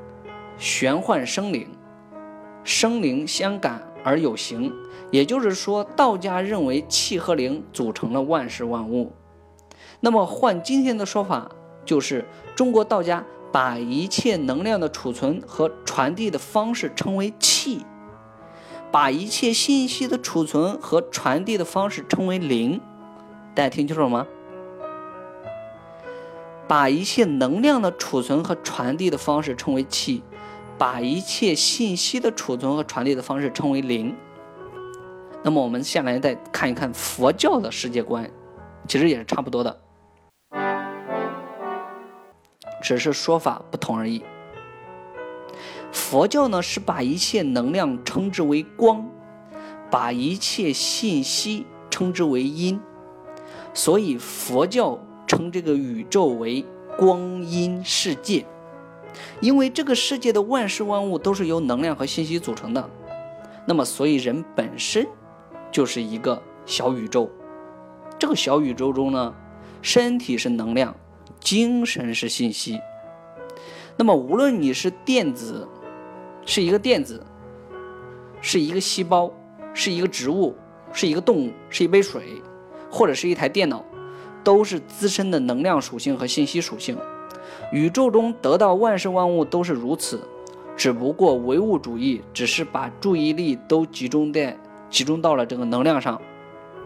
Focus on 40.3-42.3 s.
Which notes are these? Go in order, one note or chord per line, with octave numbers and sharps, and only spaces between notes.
D3 G3 B3 D4
C3 F3 A3 C#4
G3 A#3 D4 F#4